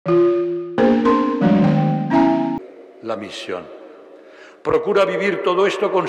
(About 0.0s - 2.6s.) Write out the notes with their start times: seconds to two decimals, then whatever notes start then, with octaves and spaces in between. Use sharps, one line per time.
0.06 E3 F4
0.78 A#3 B3 D4 G#4 A#4 C5
1.05 C4 D4 A#4 C6
1.41 E3 F#3 G#3 A3 D4 F#4
1.60 D#3 B3 G5
2.10 B3 C#4 E4 E5 G#5 A#5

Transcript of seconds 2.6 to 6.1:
la misión. Procura vivir todo esto con